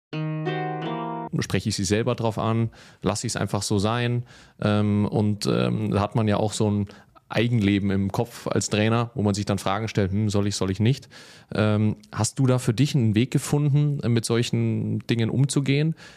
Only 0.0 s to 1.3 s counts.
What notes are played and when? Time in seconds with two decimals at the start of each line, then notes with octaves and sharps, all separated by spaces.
0.13 D#3
0.46 F#4 G4 C5
0.82 E3 A#3